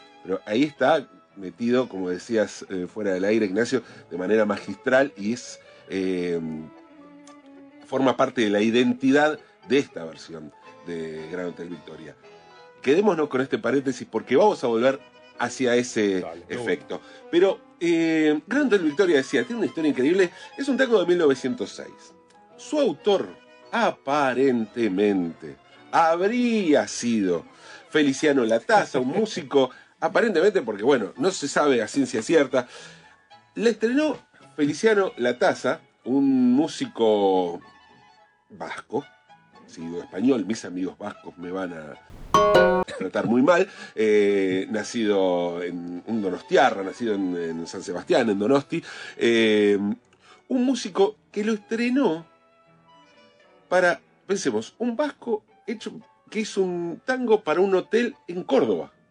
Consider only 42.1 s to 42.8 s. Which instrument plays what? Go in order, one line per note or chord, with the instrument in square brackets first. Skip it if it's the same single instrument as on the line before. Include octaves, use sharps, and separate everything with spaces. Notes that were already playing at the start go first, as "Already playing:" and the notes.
[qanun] G#3 [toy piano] C#6
[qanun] F#3 [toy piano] C5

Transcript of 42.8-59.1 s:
tratar muy mal, eh, nacido en Donostiarra, nacido en, San Sebastián, en Donosti, eh, un músico que lo estrenó para, pensemos, un vasco hecho que hizo un tango para un hotel en Córdoba.